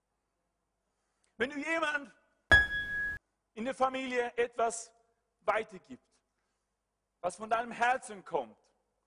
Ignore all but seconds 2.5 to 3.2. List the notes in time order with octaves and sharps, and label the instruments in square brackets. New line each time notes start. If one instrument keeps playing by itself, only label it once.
[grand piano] G#6